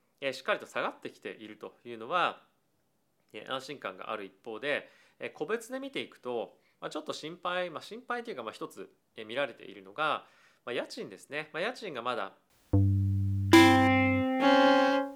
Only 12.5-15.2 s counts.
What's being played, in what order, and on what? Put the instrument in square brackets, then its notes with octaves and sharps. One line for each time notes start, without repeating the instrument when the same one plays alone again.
[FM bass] G2
[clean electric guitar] C4 [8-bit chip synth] E4
[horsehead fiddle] C#4 C5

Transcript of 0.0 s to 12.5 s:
しっかりと下がってきているというのは安心感がある一方で個別で見ていくとちょっと心配、まあ、心配というかまあ一つ見られているのが家賃ですね、まあ、家賃がまだ